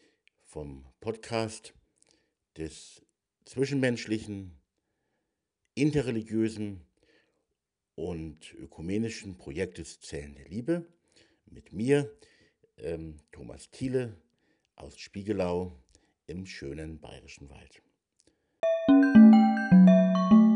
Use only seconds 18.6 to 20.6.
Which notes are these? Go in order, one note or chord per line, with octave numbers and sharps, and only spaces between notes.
E5
C#4
G6
A3
G5
G6
F#3
E5
C#6
A3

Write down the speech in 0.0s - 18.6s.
vom Podcast des zwischenmenschlichen, interreligiösen und ökumenischen Projektes Zellen der Liebe mit mir, ähm, Thomas Thiele aus Spiegelau im schönen bayerischen Wald.